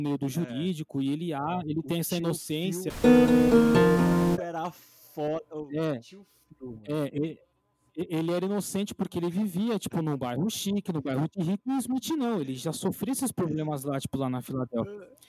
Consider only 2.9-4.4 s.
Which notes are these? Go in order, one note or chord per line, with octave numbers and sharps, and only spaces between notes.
F2 D#3 B3
B3
F2 D#3 A#3
F3
F2 D#3